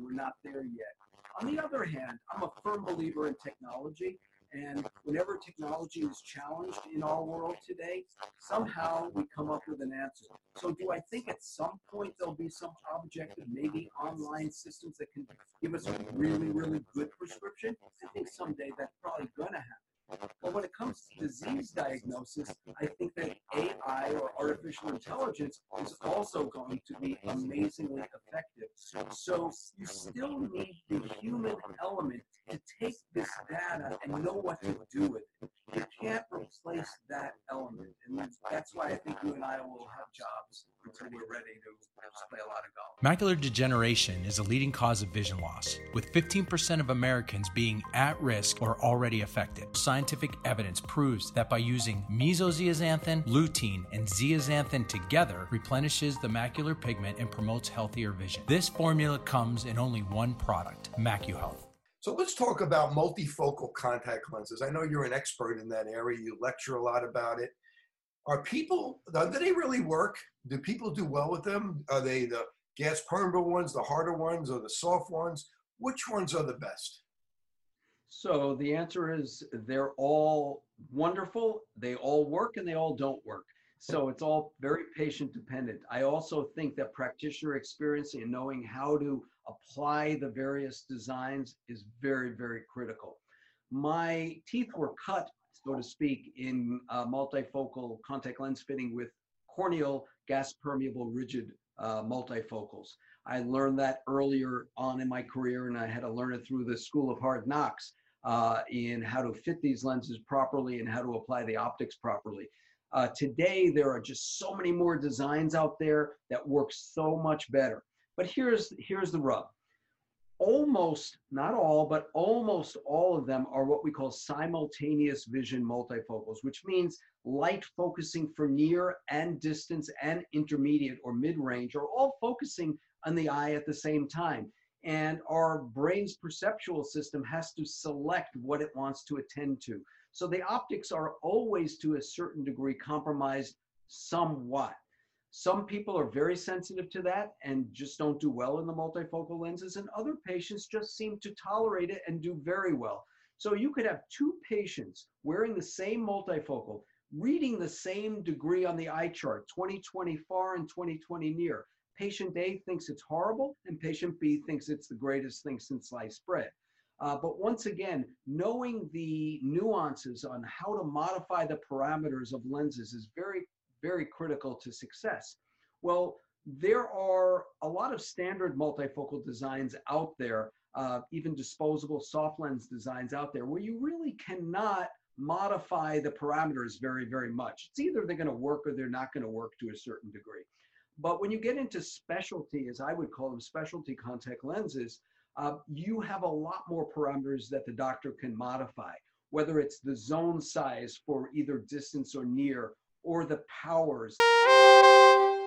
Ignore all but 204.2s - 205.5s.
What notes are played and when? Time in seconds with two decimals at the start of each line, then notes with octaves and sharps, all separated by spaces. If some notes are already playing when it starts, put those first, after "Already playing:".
Already playing: A#4
204.46 G4 C5
204.83 C5